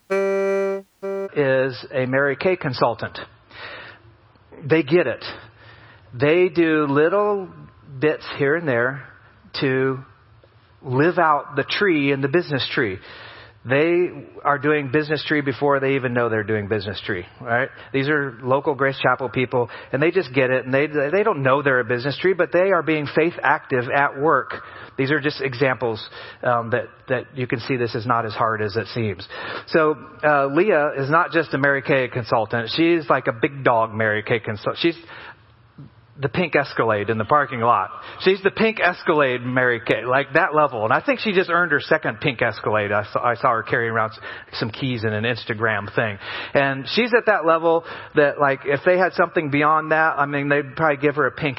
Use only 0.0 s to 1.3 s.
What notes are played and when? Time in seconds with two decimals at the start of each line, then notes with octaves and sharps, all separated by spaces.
0.11 G3
1.03 G3